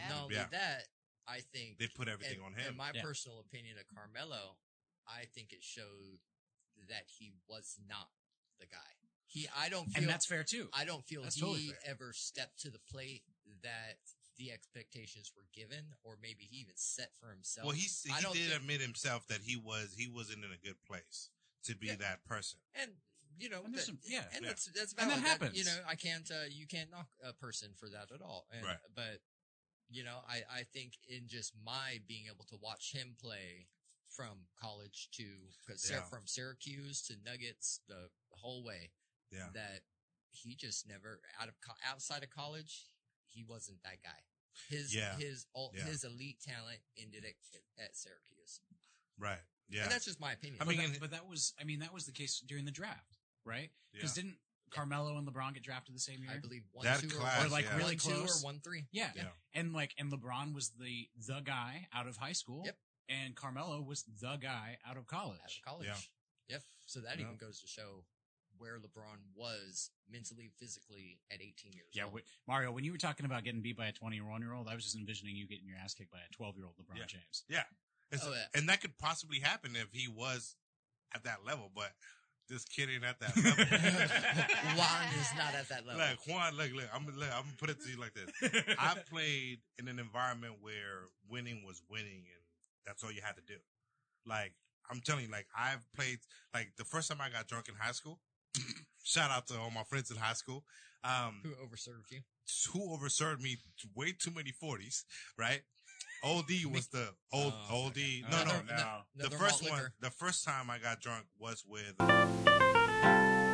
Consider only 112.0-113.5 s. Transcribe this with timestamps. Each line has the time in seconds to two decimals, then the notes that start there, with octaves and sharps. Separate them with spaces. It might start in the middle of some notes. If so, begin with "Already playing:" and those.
Already playing: A2 F3 C4 F4
112.09 D5
112.47 D5
112.60 C5
112.75 A#4
112.88 A4
113.02 C3 G3 C4 F4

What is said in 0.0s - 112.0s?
But Yeah. not only yeah, that, I think they put everything and- on him. In my Yeah. personal opinion of Carmelo, I think it showed that he was not the guy. He, I don't feel, and that's fair too. I don't feel That's he totally ever stepped to the plate that the expectations were given, or maybe he even set for himself. well, he I he don't did think- admit himself that he was he wasn't in a good place to be Yeah. that person. and you know, And that- some- yeah. and Yeah. that's that's And that valid. happens. you know, I can't, uh, you can't knock a person for that at all. And, Right. But you know, I I think in just my being able to watch him play from college to because Yeah. from Syracuse to Nuggets the whole way Yeah, that he just never out of outside of college he wasn't that guy. His Yeah. his ul- Yeah. his elite talent ended at, at Syracuse, right. Yeah, and that's just my opinion. I But mean, that- but that was, I mean, that was the case during the draft, right? yeah. Because didn't Carmelo and LeBron get drafted the same year? I believe one That two class, or, Or, like, yeah. really one two close? or one three. yeah. Yeah. and like, and LeBron was the the guy out of high school. Yep. And Carmelo was the guy out of college. out of college. Yeah. Yep. So that Yeah. even goes to show where LeBron was mentally, physically at 18 years Yeah, old. wh- Mario, when you were talking about getting beat by a 21 year old, I was just envisioning you getting your ass kicked by a 12 year old LeBron Yeah. James. It's- Oh, yeah. and that could possibly happen if he was at that level, but this kid ain't at that level. Juan is not at that level. Look, Juan, look, look, I'm, look, I'm gonna put it to you like this. I played in an environment where winning was winning, and that's all you had to do. Like I'm telling you, like I've played. Like the first time I got drunk in high school. shout out to all my friends in high school. Um, Who overserved you? who overserved me way too many forties, right? Old was the old Oh, old okay. No, no, Another- no. no. The Another first one, liquor. the first time I got drunk was with